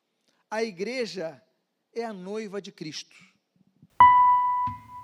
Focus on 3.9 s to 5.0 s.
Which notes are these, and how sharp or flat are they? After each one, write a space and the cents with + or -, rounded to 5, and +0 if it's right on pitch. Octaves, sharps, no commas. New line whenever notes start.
B5 +5